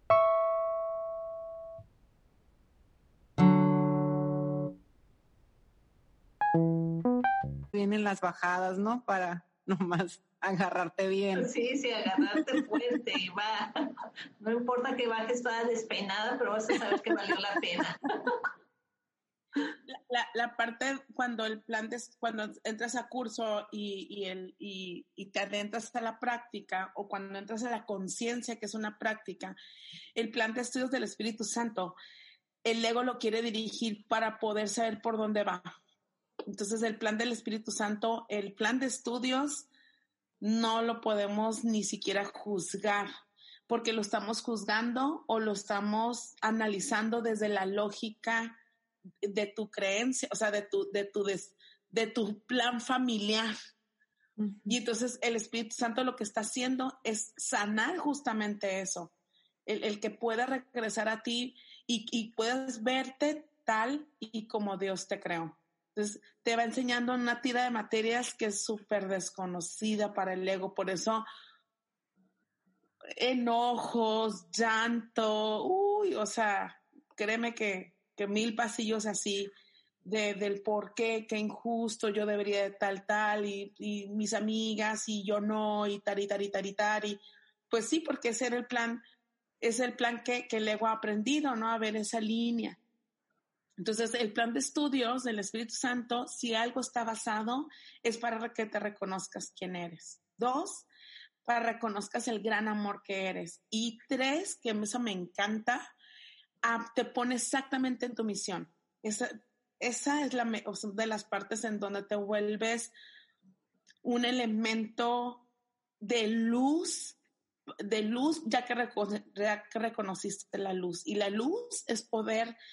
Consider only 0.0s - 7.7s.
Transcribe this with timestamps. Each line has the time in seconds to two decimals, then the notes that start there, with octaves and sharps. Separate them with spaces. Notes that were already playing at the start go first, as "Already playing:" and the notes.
0.10 E5 C#6
3.38 D3 F#3
6.41 G#5
6.54 E3
7.05 B3
7.24 G5
7.44 C#2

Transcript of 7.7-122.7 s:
vienen las bajadas, ¿no? Para nomás agarrarte bien. Sí, sí, agarrarte fuerte y va. No importa que bajes toda despeinada, pero vas a saber que valió la pena. La, la, parte cuando el plan de, cuando entras a curso y, y, el, y, y, te adentras a la práctica o cuando entras a la conciencia que es una práctica, el plan de estudios del Espíritu Santo, el ego lo quiere dirigir para poder saber por dónde va. Entonces el plan del Espíritu Santo, el plan de estudios no lo podemos ni siquiera juzgar, porque lo estamos juzgando o lo estamos analizando desde la lógica de tu creencia, o sea, de tu, de tu, de, tu plan familiar. Y entonces el Espíritu Santo lo que está haciendo es sanar justamente eso, el, que pueda regresar a ti y, y puedas verte tal y como Dios te creó. Entonces, te va enseñando una tira de materias que es súper desconocida para el ego. Por eso, enojos, llanto, uy, o sea, créeme que, que mil pasillos así de, del por qué, qué injusto, yo debería de tal, tal, y, y mis amigas, y yo no, y tari, tari, tari, tari. Pues sí, porque ese era el plan, es el plan que, que el ego ha aprendido, ¿no? A ver esa línea. Entonces, el plan de estudios del Espíritu Santo, si algo está basado, es para que te reconozcas quién eres. Dos, para reconozcas el gran amor que eres. Y tres, que eso me encanta, te pone exactamente en tu misión. Esa, es la de las partes en donde te vuelves un elemento de luz de luz ya que, reconociste la luz. Y la luz es poder